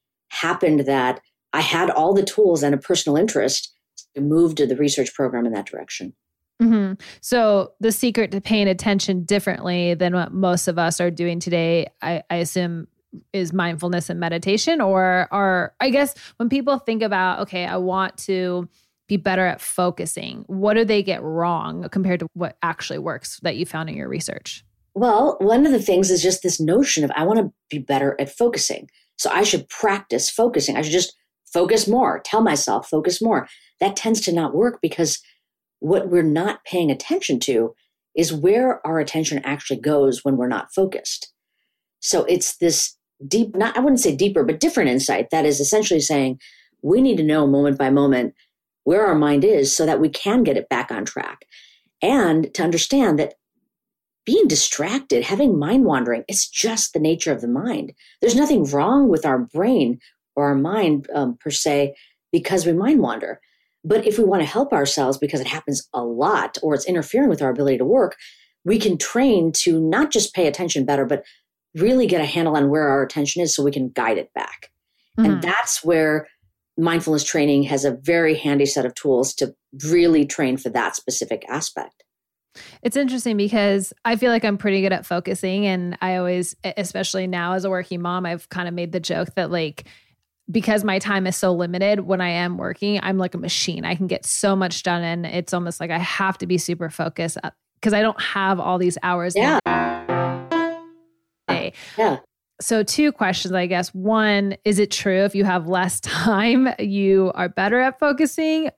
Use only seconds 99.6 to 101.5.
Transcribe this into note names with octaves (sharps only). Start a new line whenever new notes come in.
E2 F4
C3 F3
E4